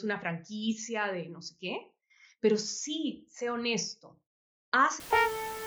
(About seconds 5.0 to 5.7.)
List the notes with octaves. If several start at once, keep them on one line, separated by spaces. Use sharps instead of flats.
A4 A#4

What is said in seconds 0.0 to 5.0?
una franquicia de no sé qué, pero sí, sé honesto, haz